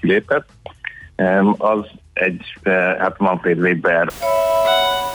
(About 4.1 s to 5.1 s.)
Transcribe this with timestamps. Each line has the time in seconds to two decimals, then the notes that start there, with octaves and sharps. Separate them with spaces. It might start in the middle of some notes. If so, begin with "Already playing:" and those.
4.23 C#5 E5 B5
4.66 F#5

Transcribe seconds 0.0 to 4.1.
kilépett, az egy, hát Manfred Weber,